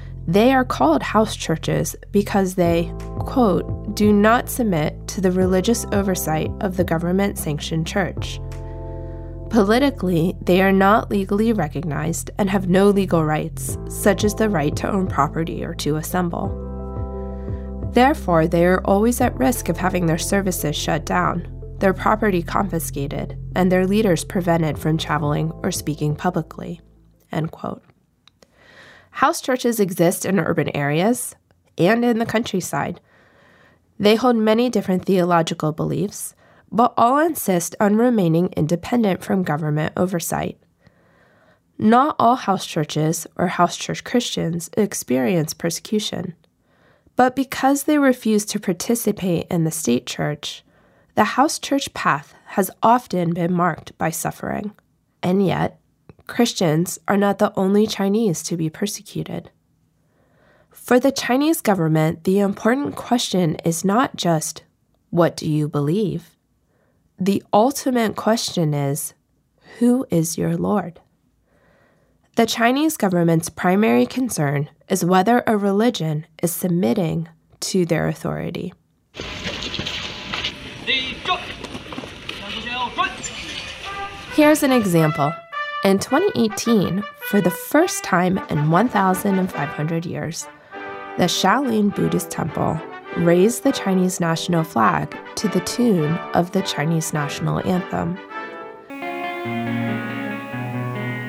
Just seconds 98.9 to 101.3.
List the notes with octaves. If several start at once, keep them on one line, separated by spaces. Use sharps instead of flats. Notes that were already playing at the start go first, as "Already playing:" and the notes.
Already playing: C#4
F4
F4
A#2
C#4
G#3
C#4
C#4
B2
B2
G#3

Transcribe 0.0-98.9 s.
they are called house churches because they, quote, do not submit to the religious oversight of the government sanctioned church. Politically, they are not legally recognized and have no legal rights, such as the right to own property or to assemble. Therefore, they are always at risk of having their services shut down, their property confiscated, and their leaders prevented from traveling or speaking publicly. End quote. House churches exist in urban areas and in the countryside. They hold many different theological beliefs, but all insist on remaining independent from government oversight. Not all house churches or house church Christians experience persecution. But because they refuse to participate in the state church, the house church path has often been marked by suffering. And yet, Christians are not the only Chinese to be persecuted. For the Chinese government, the important question is not just, What do you believe? The ultimate question is, Who is your Lord? The Chinese government's primary concern is whether a religion is submitting to their authority. Here's an example in 2018, for the first time in 1,500 years, the Shaolin Buddhist Temple raised the Chinese national flag to the tune of the Chinese national anthem.